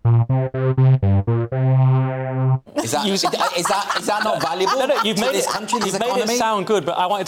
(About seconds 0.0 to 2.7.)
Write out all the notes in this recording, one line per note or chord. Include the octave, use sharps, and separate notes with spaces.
A#2
C3
C3
C3
G2
A#2
C3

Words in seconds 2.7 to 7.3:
Is that, is, that, is that not valuable? No, no, you've made this country country, You've made it sound good, but I wanted